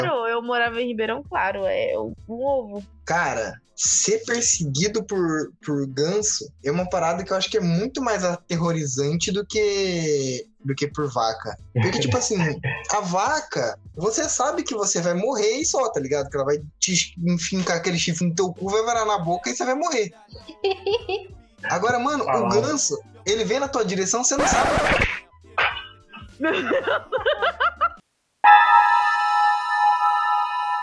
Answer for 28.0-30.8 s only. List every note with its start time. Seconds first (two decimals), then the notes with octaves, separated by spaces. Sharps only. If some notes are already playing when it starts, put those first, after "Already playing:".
28.44 G#5 A#5 B5 D#6 E6 A6